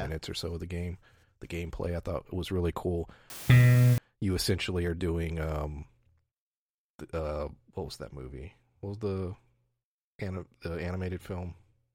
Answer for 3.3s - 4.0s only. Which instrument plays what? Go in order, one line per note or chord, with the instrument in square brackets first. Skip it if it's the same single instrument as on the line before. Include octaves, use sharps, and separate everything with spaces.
[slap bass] B2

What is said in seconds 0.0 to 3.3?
minutes or so of the game, the gameplay. I thought was really cool.